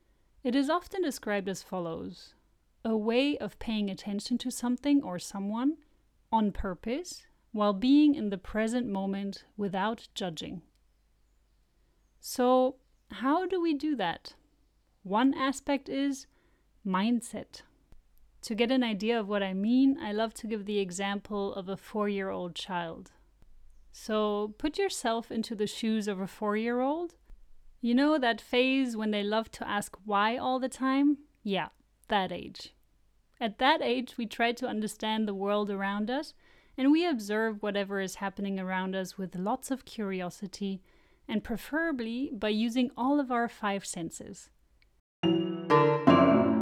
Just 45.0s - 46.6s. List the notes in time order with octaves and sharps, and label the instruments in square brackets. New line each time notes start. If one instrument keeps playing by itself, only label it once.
[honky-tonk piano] E3 F#3 F7
[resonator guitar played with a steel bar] D3 D4 A#4
[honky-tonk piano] F#1 F3 F7 [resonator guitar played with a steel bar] C4 E4 D5
[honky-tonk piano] F#2 A2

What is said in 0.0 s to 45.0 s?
It is often described as follows a way of paying attention to something or someone on purpose while being in the present moment without judging. So, how do we do that? One aspect is mindset. To get an idea of what I mean, I love to give the example of a four year old child. So put yourself into the shoes of a four year old. You know that phase when they love to ask why all the time? Yeah, that age. At that age, we try to understand the world around us and we observe whatever is happening around us with lots of curiosity and preferably by using all of our five senses.